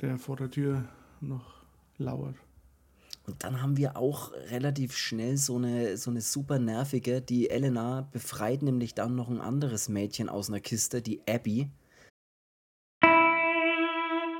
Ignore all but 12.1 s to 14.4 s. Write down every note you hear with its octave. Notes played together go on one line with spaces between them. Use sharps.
E4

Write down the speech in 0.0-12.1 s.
der vor der Tür noch lauert. Und dann haben wir auch relativ schnell so eine, so eine super nervige, die Elena befreit nämlich dann noch ein anderes Mädchen aus einer Kiste, die Abby.